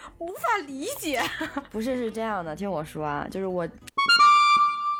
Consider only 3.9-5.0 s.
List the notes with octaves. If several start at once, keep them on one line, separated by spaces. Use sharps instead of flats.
C#6
F6
D6